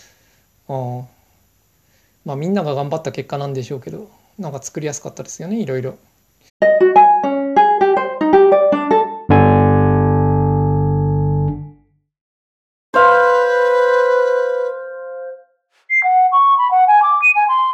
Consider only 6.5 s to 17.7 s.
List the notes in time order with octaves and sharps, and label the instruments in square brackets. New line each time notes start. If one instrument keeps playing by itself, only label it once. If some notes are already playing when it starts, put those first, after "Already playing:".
[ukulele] D#5
F#4
G#5
C#4
G#4
G4
C5
D#4
G4
D5
D4
A4
[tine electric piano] G1 D3 G#5
[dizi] B4 [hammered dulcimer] C5 F5
[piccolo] C7
F#5
C#6
B5
F#5
G#5
D6
D#7
G#5
C6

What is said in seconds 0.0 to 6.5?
うん、まあみんなが頑張った結果なんでしょうけど、なんか作りやすかったですよね、いろいろ。